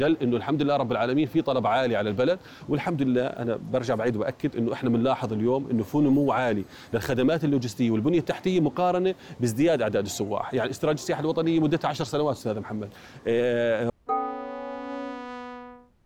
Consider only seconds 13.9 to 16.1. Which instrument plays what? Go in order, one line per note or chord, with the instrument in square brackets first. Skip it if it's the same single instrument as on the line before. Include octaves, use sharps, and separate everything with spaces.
[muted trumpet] B3 [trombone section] C#4 [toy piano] A4 G5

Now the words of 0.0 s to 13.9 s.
دل إنه الحمد لله رب العالمين في طلب عالي على البلد. والحمد لله أنا برجع بعيد وأكد إنه إحنا بنلاحظ اليوم إنه في نمو عالي. للخدمات اللوجستية والبنية التحتية مقارنة بازدياد أعداد السواح، يعني استراتيجيه السياحة الوطنية مدتها 10 سنوات أستاذ محمد. آه